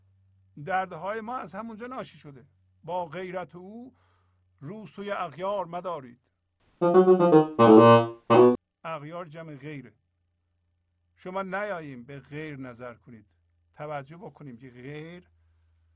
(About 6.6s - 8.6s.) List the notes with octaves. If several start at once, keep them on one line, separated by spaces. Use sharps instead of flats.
F3
F#3
F#3
F3
D#3
A#2
A2
A#2
A#2
B2